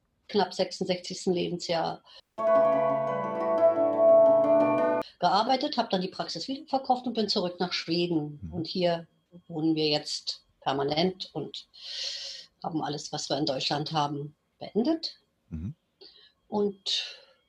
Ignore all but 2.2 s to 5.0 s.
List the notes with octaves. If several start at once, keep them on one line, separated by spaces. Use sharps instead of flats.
A3 C#5
B4
C#3 G4
C#5
C#3 B4
C#3
G3 B4
A2 A4
G4
A2 F#4
A2 E4
D3
A3
C#3
C#3
A3 D4
B2 D4
B2 D4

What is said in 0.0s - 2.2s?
knapp 66. Lebensjahr